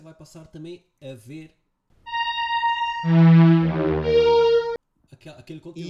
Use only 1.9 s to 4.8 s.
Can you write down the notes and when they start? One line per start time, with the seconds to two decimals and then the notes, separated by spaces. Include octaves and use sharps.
2.05 A#5
3.02 E3
3.60 D#2
4.01 A#4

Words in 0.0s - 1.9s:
vai passar também a ver